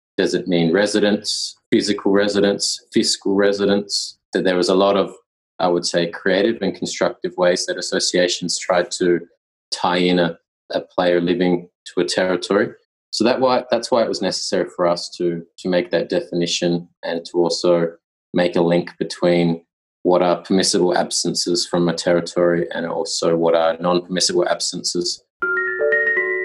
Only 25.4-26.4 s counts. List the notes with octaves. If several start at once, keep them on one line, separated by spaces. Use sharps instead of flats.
F#4 F6
A#6
A6
A4 D5
A#6
A#6
F#4 B6